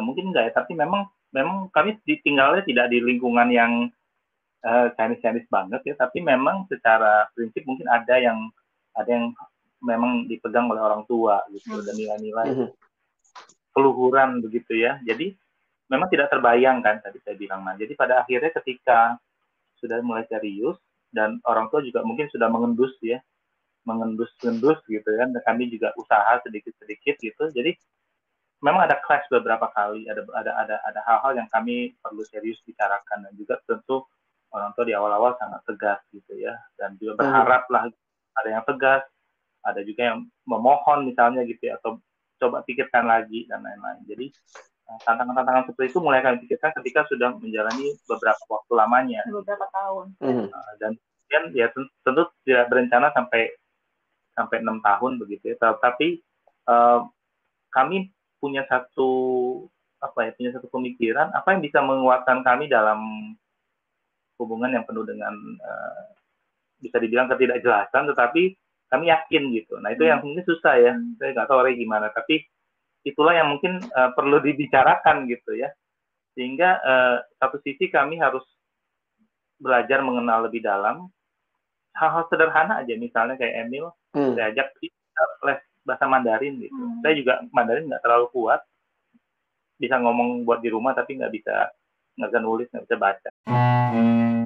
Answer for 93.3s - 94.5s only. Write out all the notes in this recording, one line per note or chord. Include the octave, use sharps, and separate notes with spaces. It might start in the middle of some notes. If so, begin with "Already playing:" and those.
B2
A#2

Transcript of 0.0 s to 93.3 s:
mungkin enggak ya tapi memang memang kami tinggalnya tidak di lingkungan yang uh, Chinese Chinese banget ya tapi memang secara prinsip mungkin ada yang ada yang memang dipegang oleh orang tua gitu dan nilai-nilai hmm. keluhuran begitu ya. Jadi memang tidak terbayang kan tadi saya bilang nah jadi pada akhirnya ketika sudah mulai serius dan orang tua juga mungkin sudah mengendus ya. Mengendus-endus gitu kan. Dan kami juga usaha sedikit-sedikit gitu. Jadi memang ada clash beberapa kali. Ada ada ada ada hal-hal yang kami perlu serius bicarakan. Dan juga tentu orang tua di awal-awal sangat tegas gitu ya. Dan juga hmm. berharap lah ada yang tegas. Ada juga yang memohon misalnya gitu ya. Atau coba pikirkan lagi dan lain-lain. Jadi tantangan-tantangan seperti itu mulai kami pikirkan ketika sudah menjalani beberapa waktu lamanya. Beberapa tahun. Mm. dan kemudian ya tentu tidak berencana sampai sampai enam tahun begitu ya. Tapi uh, kami punya satu apa ya punya satu pemikiran apa yang bisa menguatkan kami dalam hubungan yang penuh dengan uh, bisa dibilang ketidakjelasan tetapi kami yakin gitu nah itu hmm. yang mungkin susah ya hmm. saya nggak tahu orang gimana tapi itulah yang mungkin uh, perlu dibicarakan gitu ya. Sehingga uh, satu sisi kami harus belajar mengenal lebih dalam. Hal-hal sederhana aja misalnya kayak Emil hmm. saya ajak les bahasa Mandarin gitu. Hmm. saya juga Mandarin nggak terlalu kuat. Bisa ngomong buat di rumah tapi nggak bisa nggak bisa nulis nggak bisa baca